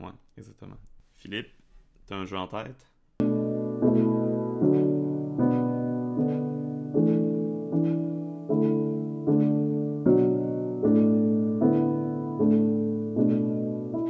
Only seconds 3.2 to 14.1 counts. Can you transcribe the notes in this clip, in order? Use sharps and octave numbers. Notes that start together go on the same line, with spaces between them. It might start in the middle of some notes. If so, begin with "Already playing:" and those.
Already playing: B2 A3 D4
B2 A3 E4
D3 F#3 D4
B2 B3 D4
D3 B3 D4
E3 A3 D4
E3 D4
D3 A3 E4
D3 A3 D4
B2 F#3 D4
A2 A3 D4
D3 B3 E4
A2 A3 D4
B2 A3 D4
E4